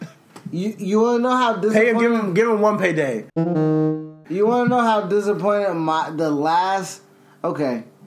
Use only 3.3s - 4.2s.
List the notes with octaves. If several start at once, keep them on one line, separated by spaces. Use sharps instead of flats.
E3
F3
D#3